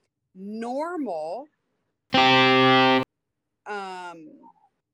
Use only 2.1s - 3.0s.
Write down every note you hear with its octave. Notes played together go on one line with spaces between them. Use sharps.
C4 G4